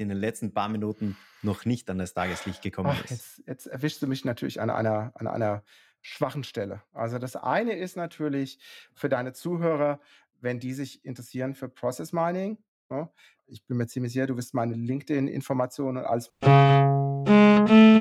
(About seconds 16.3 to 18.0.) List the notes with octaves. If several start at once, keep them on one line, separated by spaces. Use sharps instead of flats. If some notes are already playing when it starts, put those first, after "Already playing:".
C#3
G#3
A3